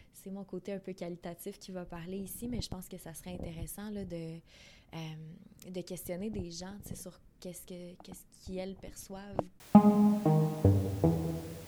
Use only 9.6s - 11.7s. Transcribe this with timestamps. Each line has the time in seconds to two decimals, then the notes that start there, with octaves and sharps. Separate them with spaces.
9.75 G#3
10.25 D#3
10.65 G2
11.04 E2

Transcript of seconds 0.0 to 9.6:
c'est mon côté un peu qualitatif qui va parler ici, mais je pense que ça serait intéressant de, euh, de questionner des gens sur qu'est-ce que perçoivent